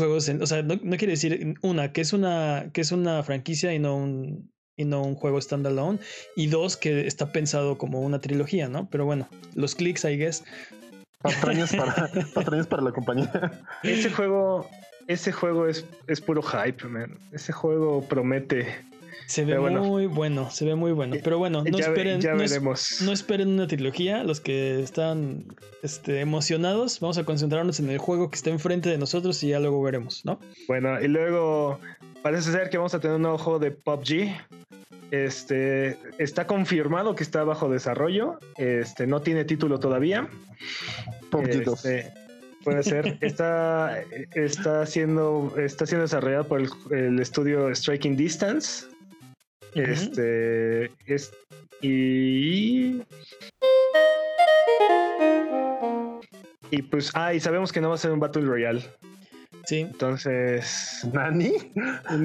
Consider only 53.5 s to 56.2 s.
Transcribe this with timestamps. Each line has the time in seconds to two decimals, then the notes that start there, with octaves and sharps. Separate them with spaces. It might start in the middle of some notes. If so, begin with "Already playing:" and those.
53.62 C5
53.94 D#5
54.38 F5
54.47 D#5
54.67 A#4
54.80 G#4
54.89 F4
55.20 D#4
55.51 C4
55.82 A#3